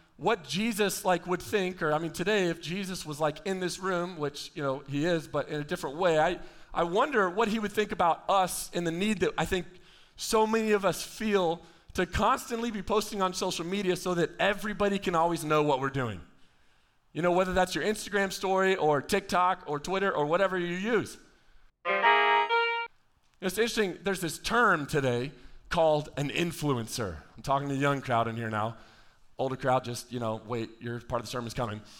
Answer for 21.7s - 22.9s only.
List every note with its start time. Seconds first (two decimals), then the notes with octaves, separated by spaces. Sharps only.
21.86 F3 G3
22.03 A#3 E4 G#4 A#5
22.50 A#4